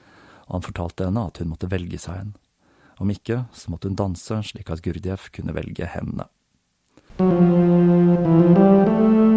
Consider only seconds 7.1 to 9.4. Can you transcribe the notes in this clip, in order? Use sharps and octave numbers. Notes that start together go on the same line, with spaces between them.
F#3
F3
E3
F3
G3
A3